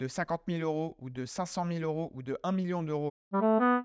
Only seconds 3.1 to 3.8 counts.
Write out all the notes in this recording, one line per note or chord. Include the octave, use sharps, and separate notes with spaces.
G3
A3
B3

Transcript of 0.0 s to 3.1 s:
de 50 000 euros, ou de 500 000 euros, ou de 1 million d'euros